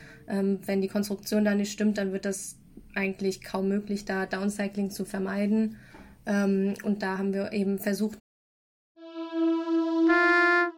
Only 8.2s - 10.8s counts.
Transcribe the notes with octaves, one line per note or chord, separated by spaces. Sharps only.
E4
F4